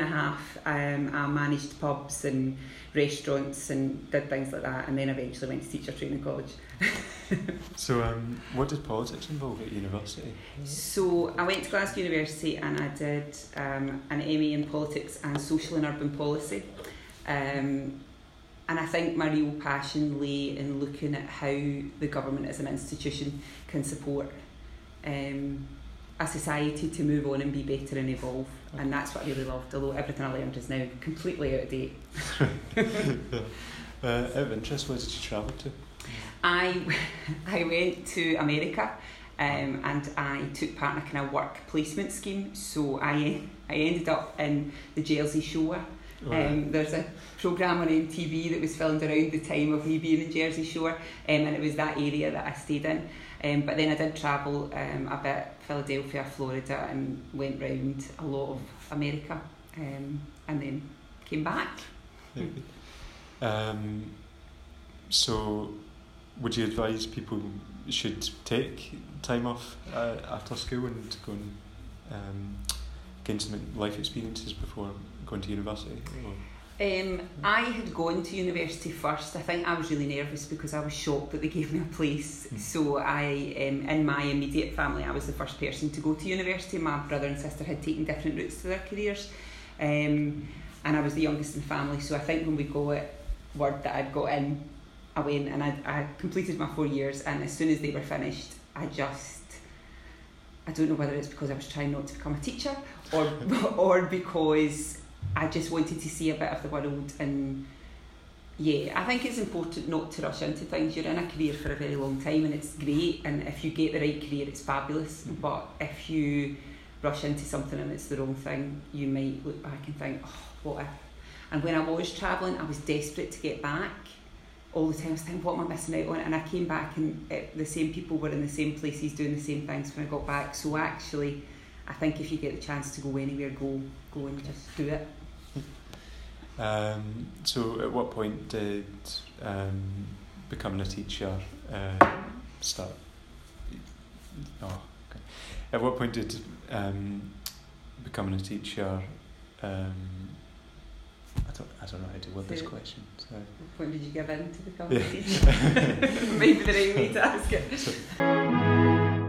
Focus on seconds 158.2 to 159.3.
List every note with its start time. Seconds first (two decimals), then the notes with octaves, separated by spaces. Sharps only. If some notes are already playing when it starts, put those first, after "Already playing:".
Already playing: E3 C#4 G#4
158.52 G#2 E3 B3 G#4